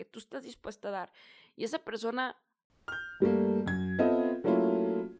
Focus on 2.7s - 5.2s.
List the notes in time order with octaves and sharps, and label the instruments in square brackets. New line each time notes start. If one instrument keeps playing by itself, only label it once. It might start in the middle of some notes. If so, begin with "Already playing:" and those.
[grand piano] F6 G6
G2 G3 A3 A#3
F#2 G#6
B3 C4 F4 A4 D#5 E5
F#3 A3 A#3 C#4 E4 F4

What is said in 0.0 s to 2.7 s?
que tú estás dispuesta a dar. Y esa persona